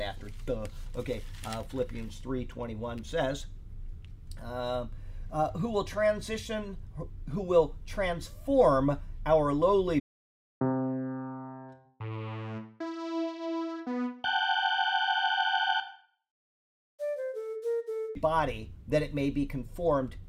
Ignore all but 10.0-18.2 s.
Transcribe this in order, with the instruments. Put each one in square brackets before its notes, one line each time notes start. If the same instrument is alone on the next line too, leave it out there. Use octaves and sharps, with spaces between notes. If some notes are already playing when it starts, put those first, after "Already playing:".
[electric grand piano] C3
[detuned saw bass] A2
E4
B3
[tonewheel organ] F#5 G5 A5 F#6 G6
[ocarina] D5
C5
A4
A#4
A4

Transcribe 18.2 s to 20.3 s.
body that it may be conformed